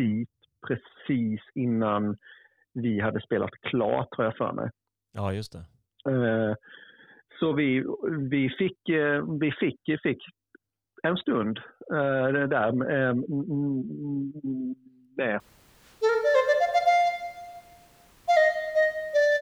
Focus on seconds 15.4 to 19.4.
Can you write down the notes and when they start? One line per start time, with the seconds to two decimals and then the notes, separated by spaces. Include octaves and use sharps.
16.02 A4
16.09 A#4
16.24 D5
16.35 C5
16.48 D5
16.60 F5
16.73 F5
16.86 F5
18.28 F5
18.37 D#5
18.75 D#5
19.14 D5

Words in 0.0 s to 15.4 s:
dit precis innan vi hade spelat klart, har jag för mig. Ja, just det. Eh, Så vi, vi, fick, eh, vi fick, fick en stund eh, där med